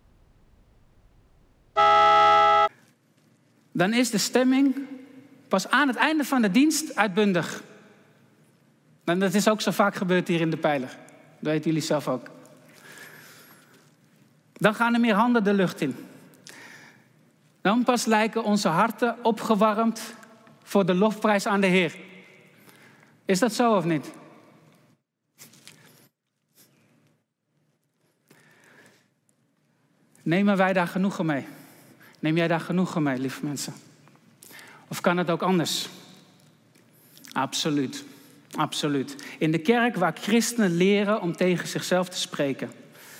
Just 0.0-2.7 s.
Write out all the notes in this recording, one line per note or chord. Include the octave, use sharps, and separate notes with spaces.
G#4 E5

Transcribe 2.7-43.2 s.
Dan is de stemming Pas aan het einde van de dienst uitbundig. En dat is ook zo vaak gebeurd hier in de pijler. Dat weten jullie zelf ook. Dan gaan er meer handen de lucht in. Dan pas lijken onze harten opgewarmd voor de lofprijs aan de Heer. Is dat zo of niet? Nemen wij daar genoegen mee? Neem jij daar genoegen mee, lieve mensen? Of kan het ook anders? Absoluut. Absoluut. In de kerk waar christenen leren om tegen zichzelf te spreken.